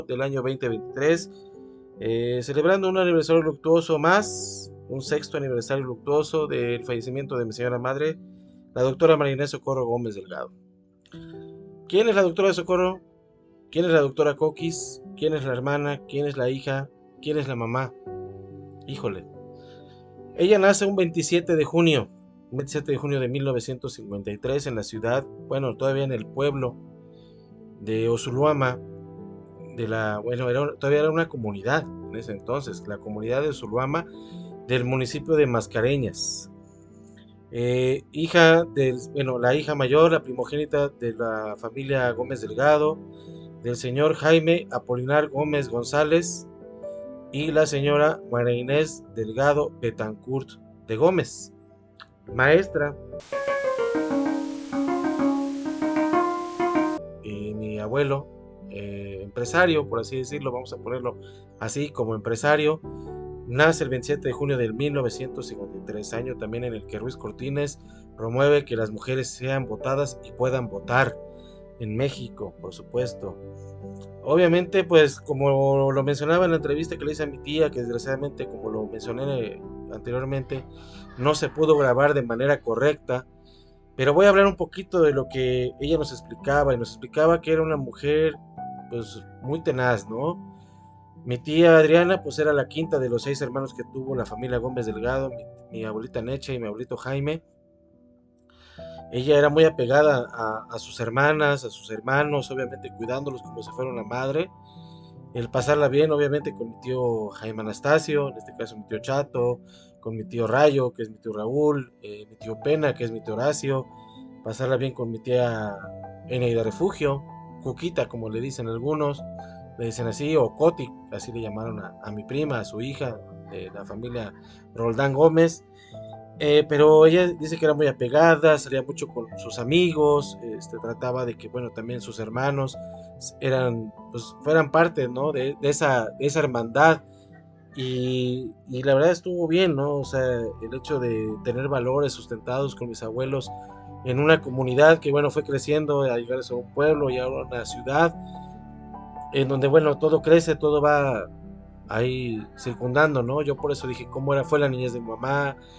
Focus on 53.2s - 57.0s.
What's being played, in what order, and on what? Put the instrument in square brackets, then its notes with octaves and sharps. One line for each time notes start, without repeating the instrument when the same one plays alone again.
[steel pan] C#5
C#5
C5
A#4
D#4
C#4
D#4
C#4
F4
D#4
C#4
D#4
D#4
D#4
F4
F4
D#4